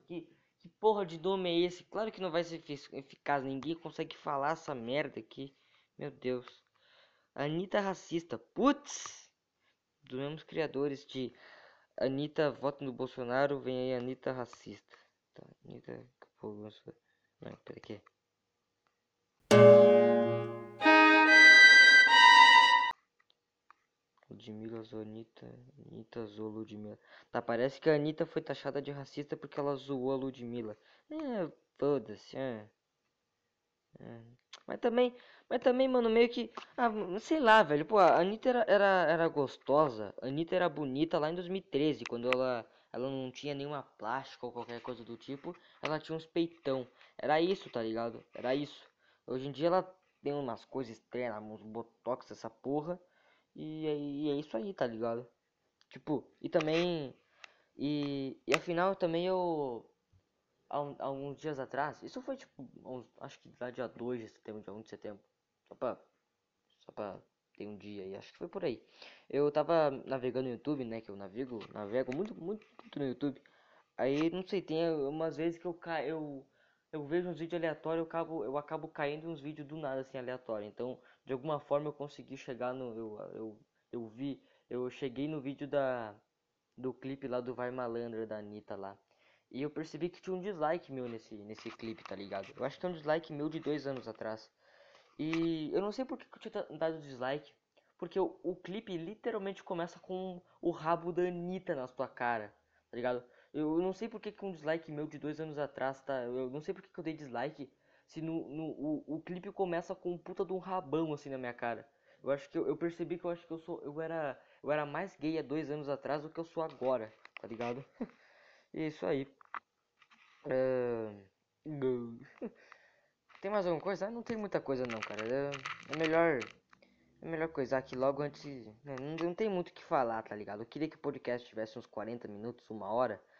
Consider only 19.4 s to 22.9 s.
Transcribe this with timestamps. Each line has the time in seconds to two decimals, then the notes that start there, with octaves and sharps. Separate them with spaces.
19.51 A#2 G#3
20.82 D#4 G#4
21.28 G6 B6
22.09 A#5 B5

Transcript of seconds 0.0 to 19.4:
Que, que porra de nome é esse? Claro que não vai ser eficaz. Ninguém consegue falar essa merda aqui. Meu Deus. Anitta racista. Putz! Dos mesmos criadores de Anitta vota no Bolsonaro, vem aí Anitta racista. Tá, Anitta. Não, pera aqui.